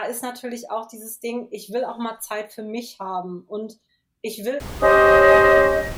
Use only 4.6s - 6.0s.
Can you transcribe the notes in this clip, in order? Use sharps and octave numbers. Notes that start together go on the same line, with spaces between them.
C#4 G4 C5 D#5